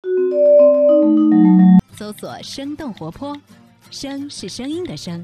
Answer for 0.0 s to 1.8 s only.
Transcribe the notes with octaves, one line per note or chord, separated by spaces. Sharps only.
F#4
C4
D5
D5
C4
D5
D#4
A3
D#4
F#3
A3
F#3